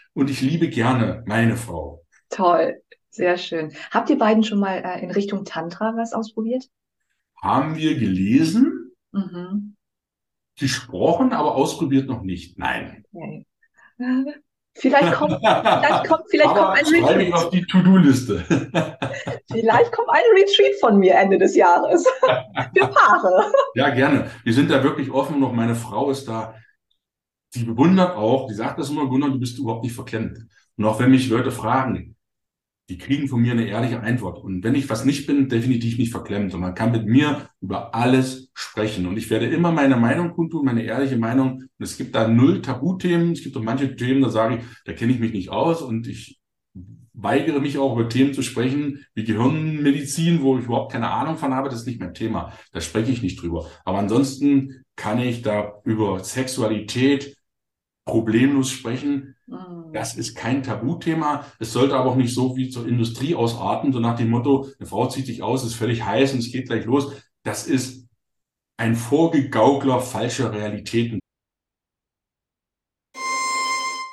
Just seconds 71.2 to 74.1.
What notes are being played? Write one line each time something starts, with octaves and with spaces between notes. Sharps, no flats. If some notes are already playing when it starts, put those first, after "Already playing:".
C6